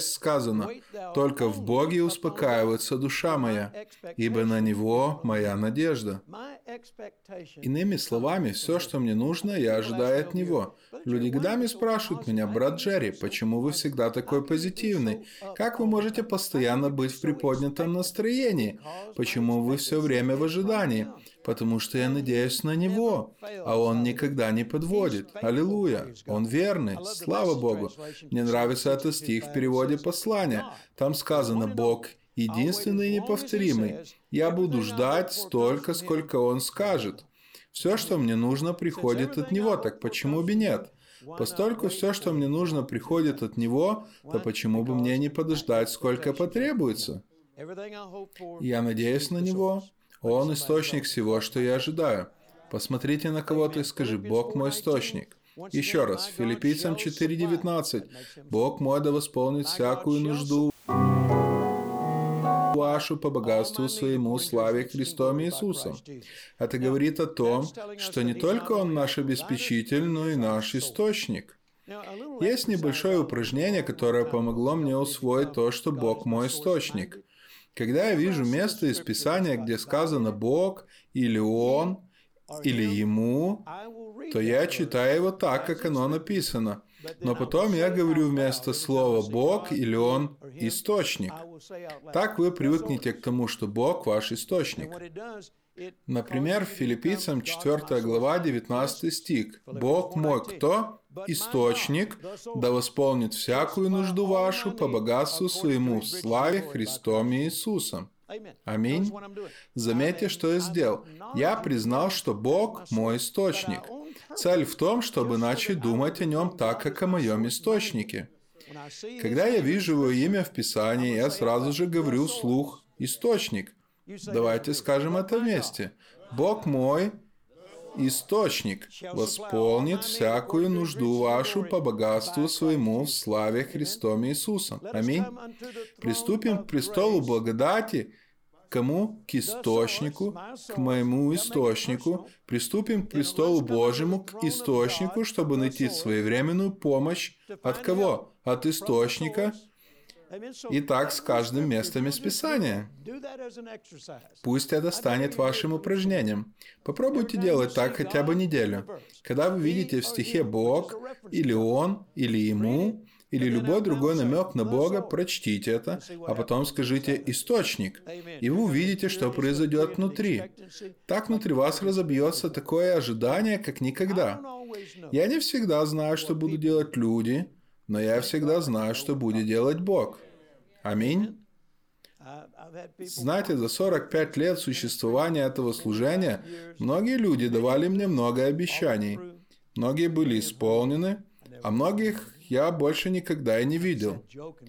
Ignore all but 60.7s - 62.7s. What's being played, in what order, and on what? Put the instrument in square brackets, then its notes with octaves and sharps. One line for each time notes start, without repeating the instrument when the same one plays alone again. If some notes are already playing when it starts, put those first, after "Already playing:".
[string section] G2 C3 [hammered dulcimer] C4 B4 F5 [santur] F#4 G4
[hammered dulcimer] A#2 B4 [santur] G#4
[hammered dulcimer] A#2 B3
[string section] D#3
[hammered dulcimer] C4 F#5 [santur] C#5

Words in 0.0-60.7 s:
сказано, «Только в Боге успокаивается душа моя, ибо на Него моя надежда». Иными словами, все, что мне нужно, я ожидаю от Него. Люди годами спрашивают меня, брат Джерри, почему вы всегда такой позитивный? Как вы можете постоянно быть в приподнятом настроении? Почему вы все время в ожидании? Потому что я надеюсь на Него, а Он никогда не подводит. Аллилуйя! Он верный. Слава Богу! Мне нравится этот стих в переводе послания. Там сказано «Бог единственный и неповторимый. Я буду ждать столько, сколько Он скажет». Все, что мне нужно, приходит от Него, так почему бы нет? Постольку все, что мне нужно, приходит от Него, то почему бы мне не подождать, сколько потребуется? Я надеюсь на Него, он источник всего, что я ожидаю. Посмотрите на кого-то и скажи, Бог мой источник. Еще раз, Филиппийцам 4.19. «Бог мой да восполнит всякую нужду